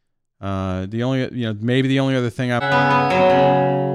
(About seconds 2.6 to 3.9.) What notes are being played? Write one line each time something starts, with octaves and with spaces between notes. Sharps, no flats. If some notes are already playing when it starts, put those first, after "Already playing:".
Already playing: C#3 E5 F#5
B3
B3
F#3
C#3